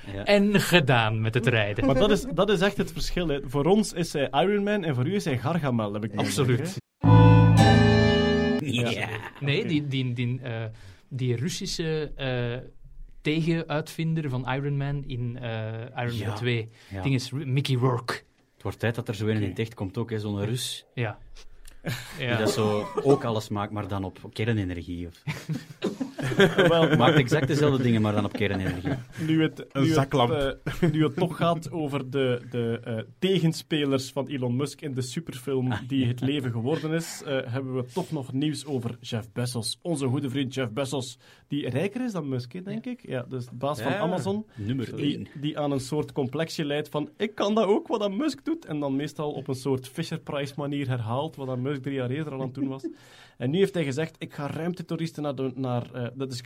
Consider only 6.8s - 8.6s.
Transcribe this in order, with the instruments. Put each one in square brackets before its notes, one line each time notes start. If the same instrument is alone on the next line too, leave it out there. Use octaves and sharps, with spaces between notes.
[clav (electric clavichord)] A1 [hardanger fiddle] D4 B4
[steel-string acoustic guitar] E2 A3 G5 [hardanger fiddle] G#4 D5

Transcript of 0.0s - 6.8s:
Ja. En gedaan met het rijden. Maar dat is, dat is echt het verschil. Hè. Voor ons is hij Iron Man en voor u is hij Gargamel, heb ik Absoluut.